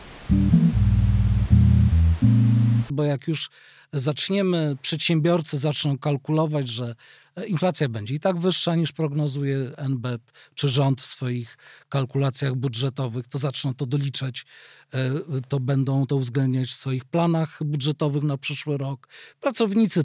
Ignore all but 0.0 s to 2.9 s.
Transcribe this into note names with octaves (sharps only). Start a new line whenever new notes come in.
D1 G3 D4
E3 F3 G#3 A#3
A#1 G2
E2 A#2 G3
E2
A#2 G#3 C4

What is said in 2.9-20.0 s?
bo jak już zaczniemy, przedsiębiorcy zaczną kalkulować, że inflacja będzie i tak wyższa niż prognozuje NBP czy rząd w swoich kalkulacjach budżetowych, to zaczną to doliczać, e, to będą to uwzględniać w swoich planach budżetowych na przyszły rok. Pracownicy